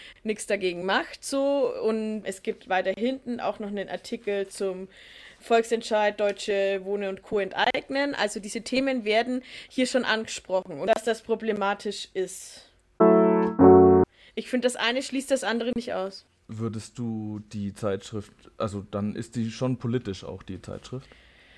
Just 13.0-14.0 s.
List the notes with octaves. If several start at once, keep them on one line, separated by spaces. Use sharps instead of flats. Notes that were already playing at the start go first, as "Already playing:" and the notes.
Already playing: F#3 A3 E4 A4 E5
F#2 F#3 A3 F#4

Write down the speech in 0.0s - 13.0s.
nichts dagegen macht. So und es gibt weiter hinten auch noch einen Artikel zum Volksentscheid, Deutsche Wohnen und Co. enteignen. Also diese Themen werden hier schon angesprochen und dass das problematisch ist.